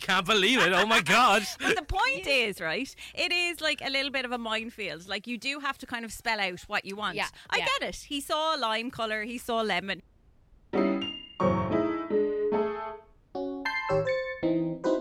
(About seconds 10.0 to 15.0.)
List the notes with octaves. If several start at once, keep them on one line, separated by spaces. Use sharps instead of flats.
G3 B3 C#4 D#4 E4 C7
F7
F#1 E2 A2 F#3 C5 C#6
A3 D#4 E4 G#4
G#3 D4
A3 G#4 A4
C#4 F#4
A5 B5 C6 G6 C7
A1 D#3 G4 C#5 E6
C5 A6 C#7
E3 C4 D#4
C4 D#4 E4 F#4 B4 C5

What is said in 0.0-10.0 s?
Can't believe it. Oh my god. But the point is, right? It is like a little bit of a minefield. Like you do have to kind of spell out what you want. Yeah, I yeah. get it. He saw lime color. He saw lemon.